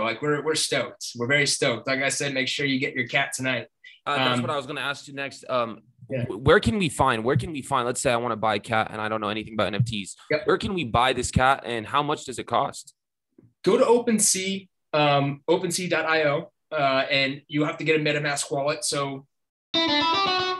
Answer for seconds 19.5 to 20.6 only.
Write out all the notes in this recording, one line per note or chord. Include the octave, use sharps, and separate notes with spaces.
E4
D4
E4
G4
F#4
F#4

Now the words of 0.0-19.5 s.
Like we're we're stoked. We're very stoked. Like I said, make sure you get your cat tonight. Uh, that's um, what I was going to ask you next. Um, yeah. Where can we find? Where can we find? Let's say I want to buy a cat and I don't know anything about NFTs. Yep. Where can we buy this cat and how much does it cost? Go to OpenSea, um, OpenSea.io, uh, and you have to get a MetaMask wallet. So